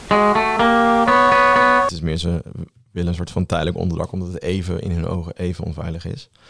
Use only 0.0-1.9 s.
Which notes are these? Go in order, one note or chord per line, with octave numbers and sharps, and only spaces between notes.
G#3 F#4
A3
A#3 G4
B3 C#5
B3
B3